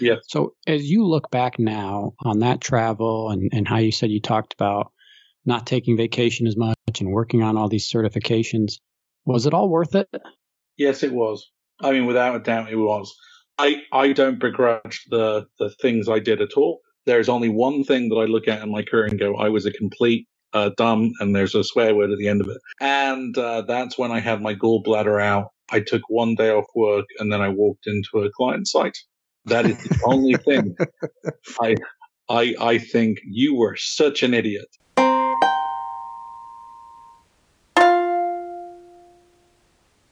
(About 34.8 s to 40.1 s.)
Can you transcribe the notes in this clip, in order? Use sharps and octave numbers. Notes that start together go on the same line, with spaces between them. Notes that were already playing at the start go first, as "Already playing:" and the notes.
C4 A#5 C6
G5
F4 F5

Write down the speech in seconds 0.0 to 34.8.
Yeah. So as you look back now on that travel and and how you said you talked about not taking vacation as much and working on all these certifications, was it all worth it? Yes, it was. I mean, without a doubt, it was. I, I don't begrudge the, the things I did at all. There's only one thing that I look at in my career and go, I was a complete uh, dumb, and there's a swear word at the end of it. And uh, that's when I had my gallbladder out. I took one day off work and then I walked into a client site. That is the only thing I, I, I think you were such an idiot.